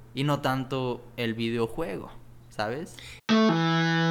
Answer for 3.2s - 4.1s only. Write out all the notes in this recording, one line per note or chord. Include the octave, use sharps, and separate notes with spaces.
A3
E3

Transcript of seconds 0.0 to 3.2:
y no tanto el videojuego, ¿sabes?